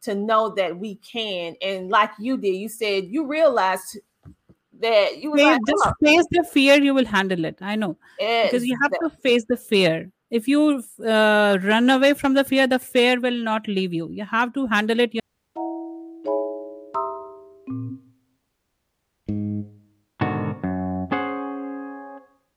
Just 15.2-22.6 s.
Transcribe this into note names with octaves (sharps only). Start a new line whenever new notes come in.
E4 D#5 E5 F#5 A#5
D#4 G#4 C#5 E5 G#5 B5
G4 E5 A#5 C6 D#6 E6
A#2 C4
G#2
G#2 B2 D3 D#3 F#4
F#2
C#4 G#4 C5 F#5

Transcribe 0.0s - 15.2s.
to know that we can. And like you did, you said you realized that you Face- like, just "Oh, face the fear you will handle it i know because you have to face the fear if you uh, run away from the fear the fear will not leave you you have to handle it you